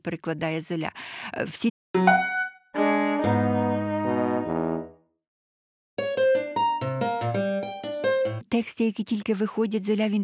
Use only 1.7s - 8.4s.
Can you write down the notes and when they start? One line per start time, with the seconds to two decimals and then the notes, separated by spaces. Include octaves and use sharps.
1.94 F#3
2.07 F#5
2.76 G#3 D4
3.24 G#2 B3 D#4
4.05 B2
4.45 E2
5.98 C#5
6.17 C5
6.35 D4
6.56 A#5
6.81 C3
7.01 A#3
7.21 A#2
7.34 G3
7.63 G5
7.83 D4
8.04 C5
8.25 A2